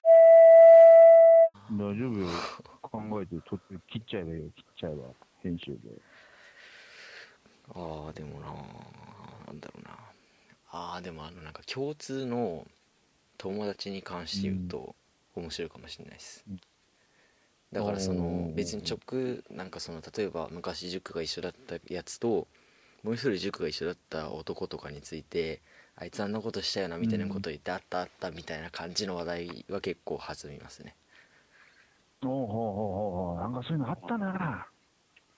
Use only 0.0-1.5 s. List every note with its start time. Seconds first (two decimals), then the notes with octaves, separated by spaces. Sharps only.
0.06 E5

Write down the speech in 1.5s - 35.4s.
大丈夫よ。考えて途中切っちゃえばいいよ。切っちゃえば。編集で。ああでもななんだろうなああでもあのなんか共通の友達に関して言うと面白いかもしれないです、うんだからそおのー別に直なんかその例えば昔塾が一緒だったやつともう一人塾が一緒だった男とかについてあいつあんなことしたよなみたいなこと言って、あったあったみたいな感じの話題は結構弾みますねおうほうほうほうほう。なんかそういうのあったな。